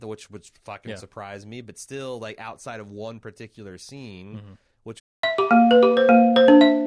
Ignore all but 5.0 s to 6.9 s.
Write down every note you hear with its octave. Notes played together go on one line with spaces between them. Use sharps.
E5
G4
A#3
B4
G4
C5
A#3
C5
D4
E5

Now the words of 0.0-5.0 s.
the, which which fucking Yeah. surprised me, but still like outside of one particular scene, Mm-hmm. which